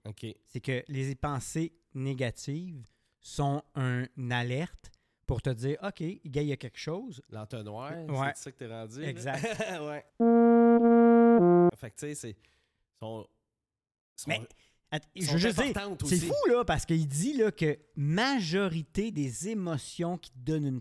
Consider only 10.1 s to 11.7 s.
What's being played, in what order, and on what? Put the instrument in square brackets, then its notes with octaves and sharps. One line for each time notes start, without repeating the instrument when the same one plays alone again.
[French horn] A#3
A#3
F3